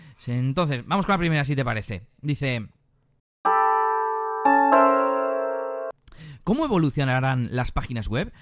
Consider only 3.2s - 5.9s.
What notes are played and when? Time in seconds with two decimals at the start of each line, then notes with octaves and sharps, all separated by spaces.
3.45 G4 A4 B5
4.45 C#4 A5
4.72 A#4 C5 C#5 E5